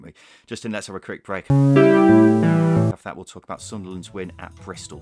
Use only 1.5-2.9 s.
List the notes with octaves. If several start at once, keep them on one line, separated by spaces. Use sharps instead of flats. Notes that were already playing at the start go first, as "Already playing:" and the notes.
Already playing: C#3
G3 E4 G4
A2
E3 G3
A2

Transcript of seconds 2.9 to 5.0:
After that, we'll talk about Sunderland's win at Bristol